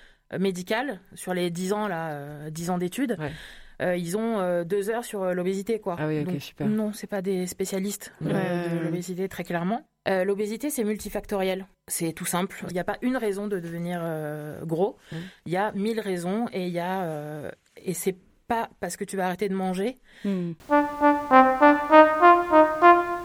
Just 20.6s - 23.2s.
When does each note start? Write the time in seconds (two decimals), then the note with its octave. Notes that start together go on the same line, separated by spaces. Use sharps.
20.71 D4
21.01 D4
21.31 C4
21.62 D4
21.92 D#4
22.22 F4
22.52 D#4
22.82 F4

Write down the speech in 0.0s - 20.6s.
médical, sur les 10 ans, là, euh, 10 ans d'études. Ouais. Euh, ils ont euh, deux heures sur euh, l'obésité, quoi. Ah oui, ok, Donc, super. Non, c'est pas des spécialistes euh, de l'obésité, très clairement. Euh, l'obésité, c'est multifactoriel. C'est tout simple. Il n'y a pas une raison de devenir euh, gros. Mm. Il y a mille raisons et il y a euh, et c'est pas parce que tu vas arrêter de manger Mm.